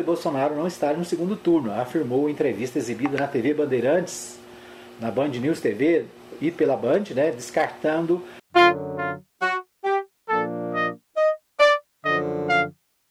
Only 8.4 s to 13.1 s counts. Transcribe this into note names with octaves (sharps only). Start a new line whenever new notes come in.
F#2 D3 F#3 F4
F4
F#4
G4
A#2 F3 A#3 D4 A4
D#5
D#5
D5
F#2 D3 F3 D#5
F5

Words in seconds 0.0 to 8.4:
e Bolsonaro não estarem no segundo turno, afirmou em entrevista exibida na TV Bandeirantes, na Band News TV, e pela Band, né, descartando